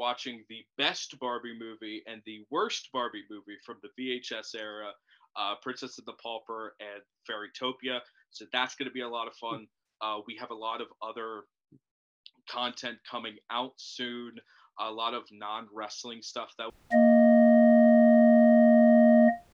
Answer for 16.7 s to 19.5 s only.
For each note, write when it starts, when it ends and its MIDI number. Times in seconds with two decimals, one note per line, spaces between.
16.92 19.28 58
16.92 19.28 75